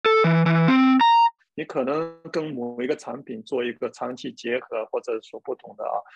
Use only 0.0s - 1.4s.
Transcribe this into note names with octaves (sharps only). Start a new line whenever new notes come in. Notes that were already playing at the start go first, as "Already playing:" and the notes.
A4
E3
E3
C4
A#5